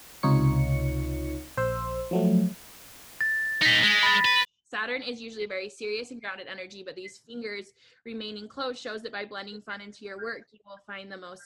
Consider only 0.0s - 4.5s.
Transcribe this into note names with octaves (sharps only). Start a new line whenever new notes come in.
C#2 C3 D#4 F4 C#5 C#7
A#1 C5 C6 E6
F3 F#3 A3
A6
A#2 D#4 A#6 B6
G#3
B5 A6
B4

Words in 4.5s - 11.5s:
Saturn is usually a very serious and grounded energy, but these fingers remaining closed shows that by blending fun into your work, you will find the most